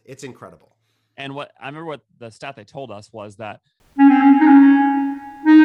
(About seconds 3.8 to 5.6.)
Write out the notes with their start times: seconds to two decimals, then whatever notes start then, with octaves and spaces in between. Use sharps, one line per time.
3.98 C#4
4.10 C4
4.21 C#4
4.41 D#4
4.48 C#4
5.45 D#4